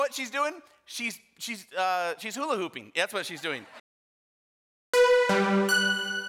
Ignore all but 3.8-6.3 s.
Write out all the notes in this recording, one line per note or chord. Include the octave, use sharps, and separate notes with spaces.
B4
G3
F#6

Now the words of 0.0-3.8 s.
what she's doing? She's, she's, uh, she's hula hooping. That's what she's doing.